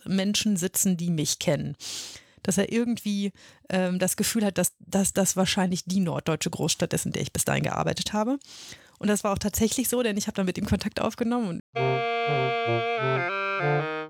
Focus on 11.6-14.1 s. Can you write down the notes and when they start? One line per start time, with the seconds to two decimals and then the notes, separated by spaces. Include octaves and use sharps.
11.76 C3 A#3
12.28 D3
12.38 C3
12.67 A#2
12.98 C3 A3
13.17 F3
13.29 G3
13.60 D3 F3
13.80 D#3